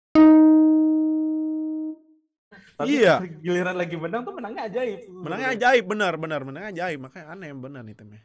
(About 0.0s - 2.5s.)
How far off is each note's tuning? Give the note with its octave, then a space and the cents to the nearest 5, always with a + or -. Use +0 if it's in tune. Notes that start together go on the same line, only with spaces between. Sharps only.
D#4 +5